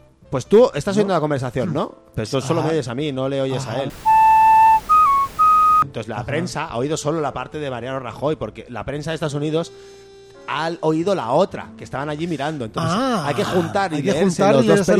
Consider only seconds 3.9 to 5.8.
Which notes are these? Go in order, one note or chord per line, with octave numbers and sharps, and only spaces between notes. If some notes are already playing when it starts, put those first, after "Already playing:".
A5
D#6
C#6
D#6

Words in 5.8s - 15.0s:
Entonces la Ajá. prensa ha oído solo la parte de Mariano Rajoy, porque la prensa de Estados Unidos ha oído la otra, que estaban allí mirando. Entonces Ah, hay que juntar y hay que leerse juntar y los dos leerse los